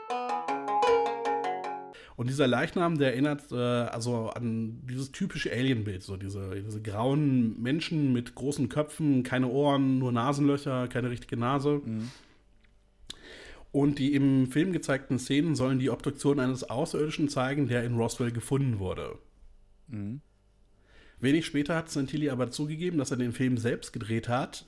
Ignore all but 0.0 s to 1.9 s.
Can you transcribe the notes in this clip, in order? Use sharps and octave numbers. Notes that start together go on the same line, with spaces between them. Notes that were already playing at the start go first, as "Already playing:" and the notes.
Already playing: A4
B3
E3
C#3
G#3
B4
C#3 A#4
A#3
C#3
F#3
C#3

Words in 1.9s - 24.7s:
Und dieser Leichnam, der erinnert äh, also an dieses typische Alienbild, so diese, diese grauen Menschen mit großen Köpfen, keine Ohren, nur Nasenlöcher, keine richtige Nase. Und die im Film gezeigten Szenen sollen die Obduktion eines Außerirdischen zeigen, der in Roswell gefunden wurde. Wenig später hat Santilli aber zugegeben, dass er den Film selbst gedreht hat.